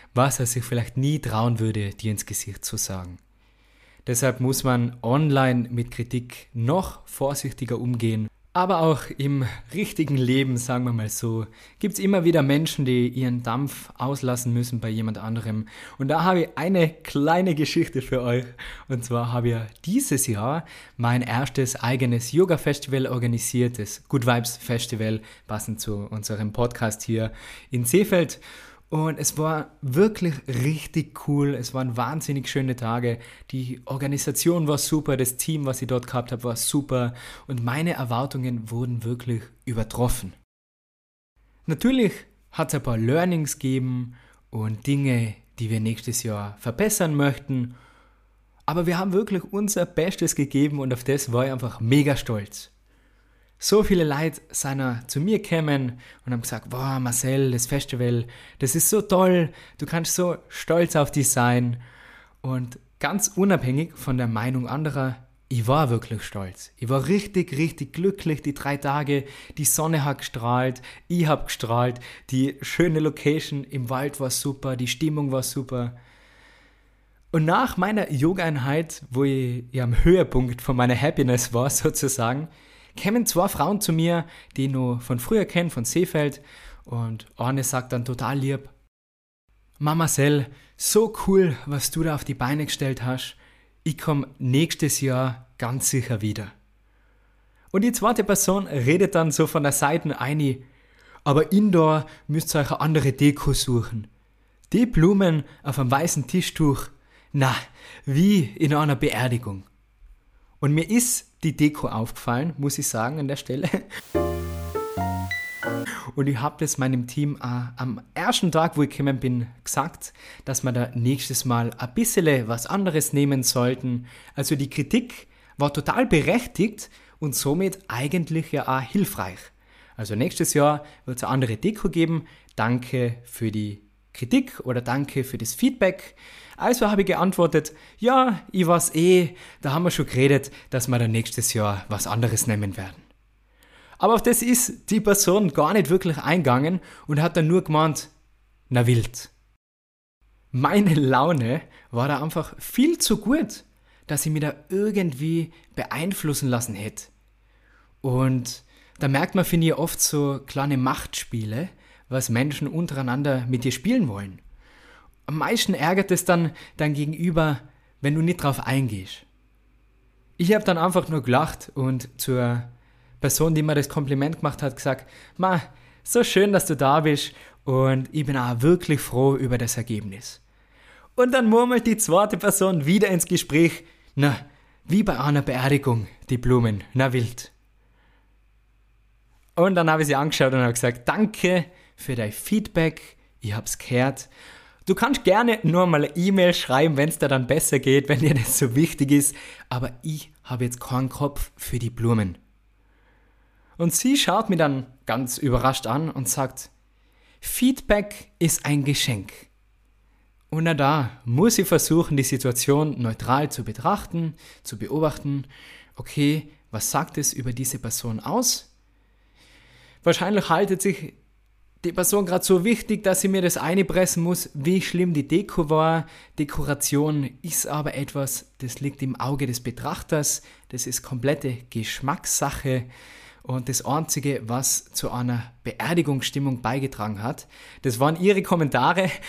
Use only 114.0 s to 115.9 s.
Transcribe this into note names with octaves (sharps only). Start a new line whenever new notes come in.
E2 F4 G#4 D5
A4
F#2 F5 A#5
B6
A#2 C#4 F#6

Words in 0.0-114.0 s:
was er sich vielleicht nie trauen würde, dir ins Gesicht zu sagen. Deshalb muss man online mit Kritik noch vorsichtiger umgehen aber auch im richtigen Leben, sagen wir mal so, gibt es immer wieder Menschen, die ihren Dampf auslassen müssen bei jemand anderem. Und da habe ich eine kleine Geschichte für euch. Und zwar habe ich dieses Jahr mein erstes eigenes Yoga-Festival organisiert, das Good Vibes Festival, passend zu unserem Podcast hier in Seefeld. Und es war wirklich richtig cool. Es waren wahnsinnig schöne Tage. Die Organisation war super, das Team, was ich dort gehabt habe, war super. Und meine Erwartungen wurden wirklich übertroffen. Natürlich hat es ein paar Learnings gegeben und Dinge, die wir nächstes Jahr verbessern möchten. Aber wir haben wirklich unser Bestes gegeben und auf das war ich einfach mega stolz. So viele Leute sind zu mir gekommen und haben gesagt, wow, Marcel, das Festival, das ist so toll, du kannst so stolz auf dich sein. Und ganz unabhängig von der Meinung anderer, ich war wirklich stolz. Ich war richtig, richtig glücklich die drei Tage. Die Sonne hat gestrahlt, ich habe gestrahlt, die schöne Location im Wald war super, die Stimmung war super. Und nach meiner Yoga-Einheit, wo ich am Höhepunkt von meiner Happiness war sozusagen, kämen zwei Frauen zu mir, die ich noch von früher kenne, von Seefeld. Und eine sagt dann total lieb, Mama Sell, so cool, was du da auf die Beine gestellt hast. Ich komme nächstes Jahr ganz sicher wieder. Und die zweite Person redet dann so von der Seite ein, aber indoor müsst ihr euch eine andere Deko suchen. Die Blumen auf einem weißen Tischtuch, na, wie in einer Beerdigung. Und mir ist die Deko aufgefallen, muss ich sagen, an der Stelle.